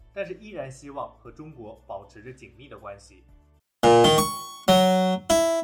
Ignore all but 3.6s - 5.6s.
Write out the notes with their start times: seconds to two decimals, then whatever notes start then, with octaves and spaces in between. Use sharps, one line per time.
3.83 A#2
4.04 D#3
4.18 C#6
4.68 F#3
5.30 E4